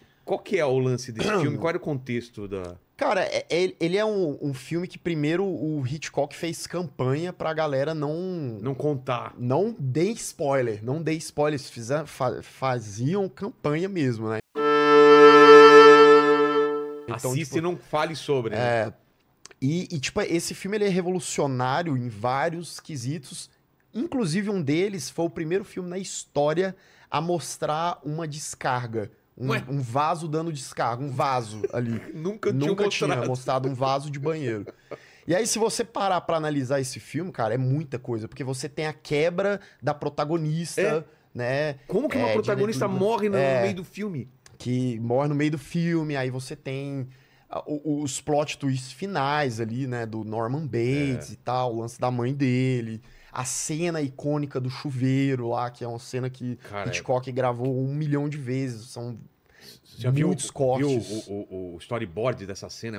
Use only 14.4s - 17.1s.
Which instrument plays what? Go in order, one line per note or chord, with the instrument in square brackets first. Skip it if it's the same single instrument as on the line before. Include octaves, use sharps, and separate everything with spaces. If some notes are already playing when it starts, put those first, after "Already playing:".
[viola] D3 A4